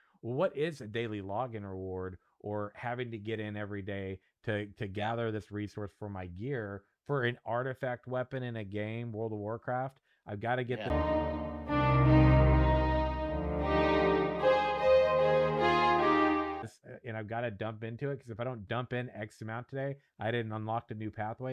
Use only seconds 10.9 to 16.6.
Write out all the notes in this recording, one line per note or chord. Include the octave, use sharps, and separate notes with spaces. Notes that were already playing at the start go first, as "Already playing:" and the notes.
Already playing: D#2 D3 F3 D#4
C2 C3 D#3 D4
D#4
D#4
D2 D3 F3
D#4 G4
G#4 C5
D#2 D#3 C5 D#5
G#4 C5
F4 G#4
D#4 G4